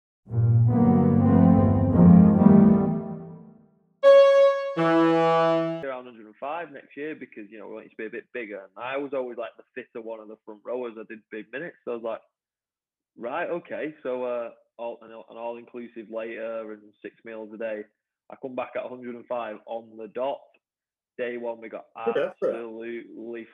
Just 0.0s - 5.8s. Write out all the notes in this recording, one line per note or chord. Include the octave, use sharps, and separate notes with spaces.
G2 A#2
G2 D3 F#3 A#3 B3
F3 A3 B3 C4
G1 E2 C4
F2 D#3 F3 G#3 A#3
D#3 E3 G3 A3 B3
C#5
E3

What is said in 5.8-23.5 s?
around 105 next year because, you know, we want you to be a bit bigger. And I was always like the fitter one of the front rowers. I did big minutes. So I was like, right, okay. So uh, all, an, an all inclusive later and six meals a day. I come back at 105 on the dot. Day one, we got absolutely